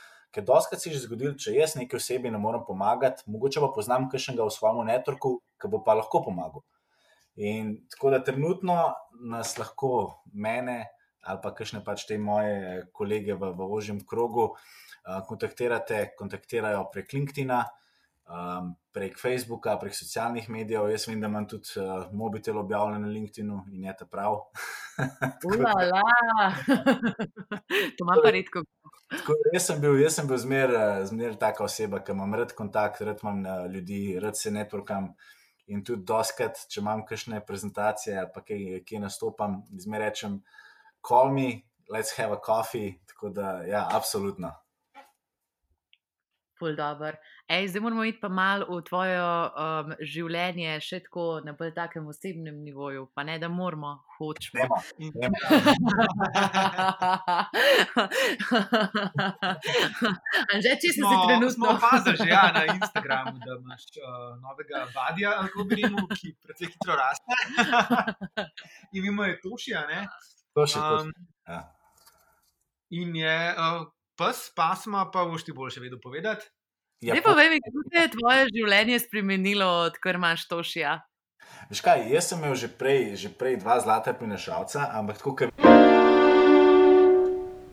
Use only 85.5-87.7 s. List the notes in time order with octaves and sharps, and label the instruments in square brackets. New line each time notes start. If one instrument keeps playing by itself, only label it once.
[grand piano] A#3 D#4 C5 [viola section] D4 [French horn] F#4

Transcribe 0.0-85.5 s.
Ker doskrat se je že zgodilo, če jaz neki osebi ne morem pomagati, mogoče pa poznam kakšnega v svojem networku, ki bo pa lahko pomagal. In tako da trenutno nas lahko mene ali pa kakšne pač te moje kolege v, v ožjem krogu uh, kontaktirate, kontaktirajo prek LinkedIna, um, prek Facebooka, prek socialnih medijev. Jaz vem, da imam tudi uh, mobitel objavljen na LinkedInu in je ta prav. Ulala. to ima pa redko. Tako, jaz sem bil, jaz sem bil zmer, eh, zmer taka oseba, ki imam rad kontakt, rad imam eh, ljudi, rad se networkam. In tudi doskrat, če imam kakšne prezentacije ali pa kaj, kje nastopam, zmer rečem, call me, let's have a coffee. Tako da, ja, absolutno. Ful dobr. Ej, zdaj moramo iti pa malo v tvoje um, življenje, še tako na bolj takem osebnem nivoju, pa ne da moramo, hočemo. Dajmo, dajmo. Anže, če si smo trenutno. opazili že ja, na Instagramu, da imaš uh, novega vadija, kako bi rekel, ki precej hitro raste. In mimo je Tošija, ne? To še Um, ja. in je uh, pes, pasma, pa boš ti boljše vedel povedati. Ja, Ne povej mi, kako se je tvoje življenje spremenilo, odkar imaš tošija. Veš kaj, jaz sem imel že prej, že prej dva zlata prinašalca, ampak tako, kot